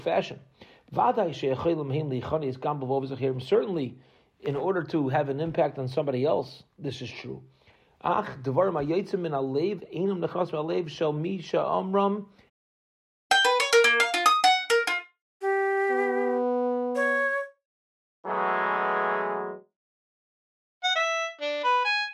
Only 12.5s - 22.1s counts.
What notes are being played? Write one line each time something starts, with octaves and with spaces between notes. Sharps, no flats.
G5
B4
C#5
A#4
A#3
F5
F4
D#6
F#5
A#4
F4
G4
B3
C#5
B2 E3 F#3 G#3 A3 G#4
F#5
E5
D4
B4
G#5